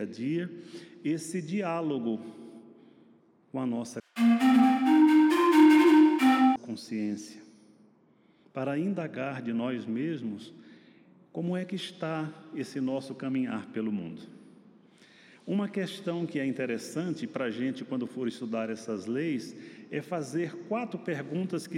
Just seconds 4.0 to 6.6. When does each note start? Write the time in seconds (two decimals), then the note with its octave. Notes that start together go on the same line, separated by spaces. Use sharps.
4.17 A#3
4.40 C4
4.54 A#3
4.62 C4
4.85 D#4
5.08 D#4
5.30 F4
5.52 D#4
5.70 D#4
5.79 F4
5.86 D#4
6.20 C4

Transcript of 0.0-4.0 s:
a dia esse diálogo com a nossa